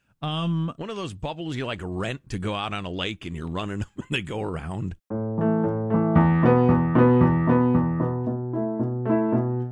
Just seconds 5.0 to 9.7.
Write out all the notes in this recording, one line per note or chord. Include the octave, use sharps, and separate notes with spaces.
A2
E3 A3
A2
E3 A3
E2
B2 B3
E2
B2 B3
E2
B2 B3
E2
B2 B3
B2
A3 E4
B2
A3 E4
B2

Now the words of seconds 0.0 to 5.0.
Um, One of those bubbles you like rent to go out on a lake and you're running them and they go around.